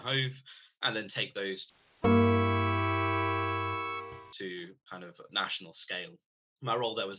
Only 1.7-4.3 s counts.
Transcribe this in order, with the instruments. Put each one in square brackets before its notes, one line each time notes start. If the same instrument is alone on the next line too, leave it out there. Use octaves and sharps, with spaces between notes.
[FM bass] G2 [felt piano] A#3 [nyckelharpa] E4 G4 [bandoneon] C#6 E6